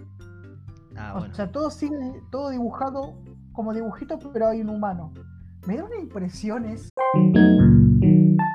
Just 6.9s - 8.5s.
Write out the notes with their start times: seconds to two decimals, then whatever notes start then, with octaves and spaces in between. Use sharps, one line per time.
6.97 C5 G5 C6
7.14 D#3 F#3
7.34 F2 F#3 A3 B3 D#4 G#6
7.58 C#2 F#2 A#2
8.02 D#3 F#3
8.39 A5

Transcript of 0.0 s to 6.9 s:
Ah, O bueno. sea, todo sigue, todo dibujado como dibujito, pero hay un humano. Me da una impresión eso.